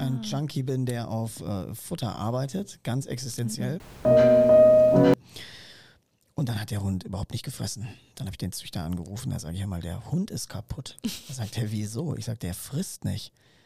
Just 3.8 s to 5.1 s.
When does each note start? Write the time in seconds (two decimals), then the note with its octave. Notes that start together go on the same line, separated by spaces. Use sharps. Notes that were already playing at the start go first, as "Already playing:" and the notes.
4.05 B2 A#3 D#5
4.49 D#5
4.92 C#3 F#3 B3